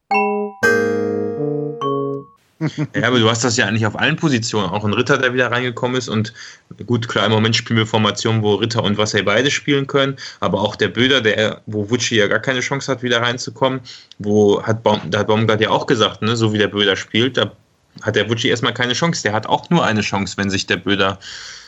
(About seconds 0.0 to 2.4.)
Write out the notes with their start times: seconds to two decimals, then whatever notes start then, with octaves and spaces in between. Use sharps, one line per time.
0.11 G#3 G5 B5
0.63 G#2 A#3 G#4 C#5
1.38 D3
1.81 C#3 C#6